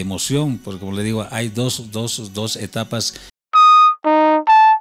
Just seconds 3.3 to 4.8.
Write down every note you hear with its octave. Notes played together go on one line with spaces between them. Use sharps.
D#6
D#4
A5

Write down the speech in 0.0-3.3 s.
emoción, porque como le digo, hay dos, dos, dos etapas